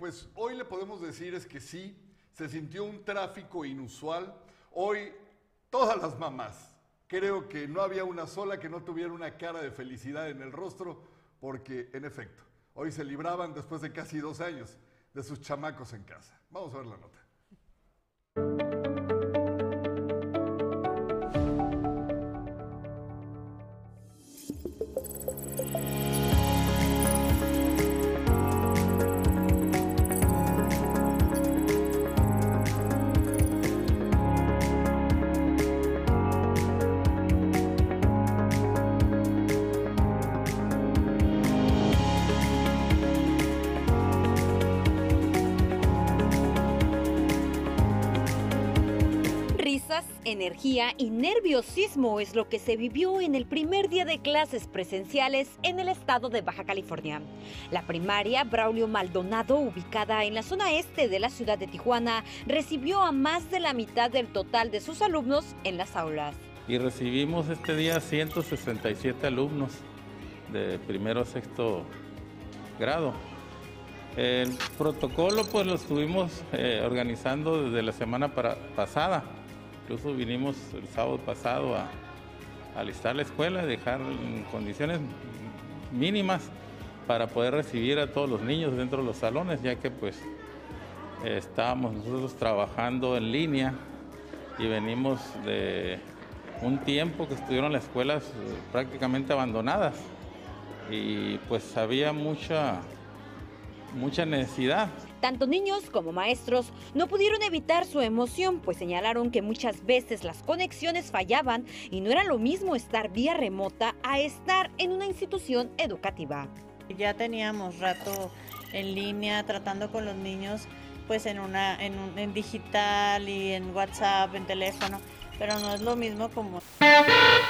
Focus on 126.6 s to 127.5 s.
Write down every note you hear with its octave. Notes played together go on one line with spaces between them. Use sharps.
D4
A#4 B4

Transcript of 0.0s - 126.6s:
pues hoy le podemos decir es que sí, se sintió un tráfico inusual. Hoy todas las mamás, creo que no había una sola que no tuviera una cara de felicidad en el rostro, porque en efecto, hoy se libraban después de casi dos años de sus chamacos en casa. Vamos a ver la nota. Energía y nerviosismo es lo que se vivió en el primer día de clases presenciales en el estado de Baja California. La primaria Braulio Maldonado, ubicada en la zona este de la ciudad de Tijuana, recibió a más de la mitad del total de sus alumnos en las aulas. Y recibimos este día 167 alumnos de primero a sexto grado. El protocolo pues lo estuvimos eh, organizando desde la semana pasada Incluso vinimos el sábado pasado a, alistar la escuela, dejar condiciones mínimas para poder recibir a todos los niños dentro de los salones, ya que pues estábamos nosotros trabajando en línea y venimos de un tiempo que estuvieron las escuelas eh, prácticamente abandonadas. Y pues había mucha mucha necesidad tanto niños como maestros no pudieron evitar su emoción, pues señalaron que muchas veces las conexiones fallaban y no era lo mismo estar vía remota a estar en una institución educativa. Ya teníamos rato en línea tratando con los niños pues en una en, digital y en WhatsApp, en teléfono, pero no es lo mismo como